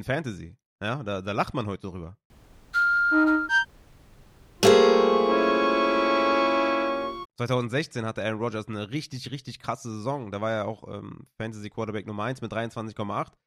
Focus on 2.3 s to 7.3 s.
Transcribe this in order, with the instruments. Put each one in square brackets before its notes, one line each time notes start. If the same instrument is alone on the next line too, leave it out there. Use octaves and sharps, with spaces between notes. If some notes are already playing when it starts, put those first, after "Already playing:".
[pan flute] F6
[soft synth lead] D#4
[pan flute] F6
[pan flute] A#5 [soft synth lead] G6
[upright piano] G3 A#3 G4 [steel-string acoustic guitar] A3 G#4 C5 [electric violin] F4 C#6
[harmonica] C#4 E4